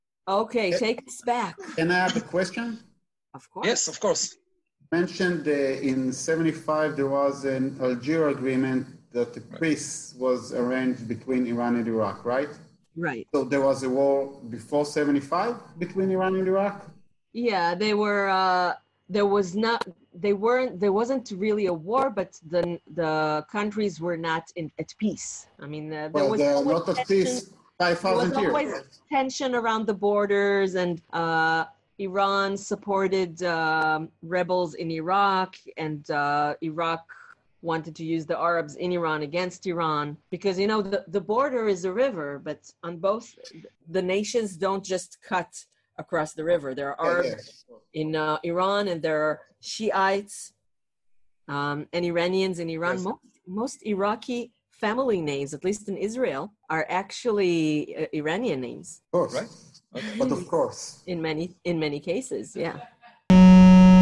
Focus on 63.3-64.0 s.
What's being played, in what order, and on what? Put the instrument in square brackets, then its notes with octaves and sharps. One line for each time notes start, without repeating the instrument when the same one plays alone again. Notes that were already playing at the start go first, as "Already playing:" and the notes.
Already playing: [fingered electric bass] F#3